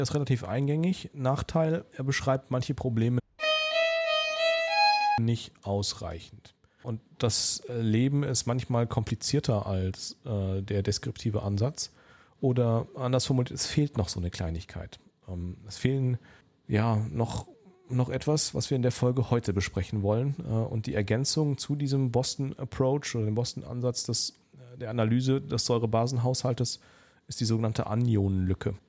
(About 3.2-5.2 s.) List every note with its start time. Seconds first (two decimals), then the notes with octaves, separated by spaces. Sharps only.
3.40 D#5
3.73 E5
4.05 D#5
4.37 E5
4.69 G#5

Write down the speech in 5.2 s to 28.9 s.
nicht ausreichend. Und das Leben ist manchmal komplizierter als äh, der deskriptive Ansatz. Oder anders formuliert, es fehlt noch so eine Kleinigkeit. Ähm, es fehlen ja noch noch etwas, was wir in der Folge heute besprechen wollen. Äh, und die Ergänzung zu diesem Boston Approach oder dem Boston Ansatz des, äh, der Analyse des Säurebasenhaushaltes ist die sogenannte Anionenlücke.